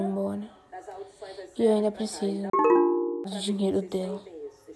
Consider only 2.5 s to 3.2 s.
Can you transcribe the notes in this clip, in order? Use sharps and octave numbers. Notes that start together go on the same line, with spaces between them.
G4
D#4
A#4
F4
D4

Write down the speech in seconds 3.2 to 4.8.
do dinheiro dela.